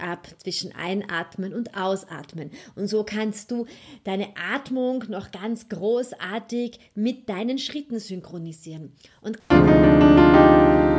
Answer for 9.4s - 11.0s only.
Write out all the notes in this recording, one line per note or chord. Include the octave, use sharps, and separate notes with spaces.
D2 C3 F3 G#3 D4 F4
D#4
D4
D4
D4 F4
D#4 G4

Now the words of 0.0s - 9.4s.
ab zwischen Einatmen und Ausatmen. Und so kannst du deine Atmung noch ganz großartig mit deinen Schritten synchronisieren. Und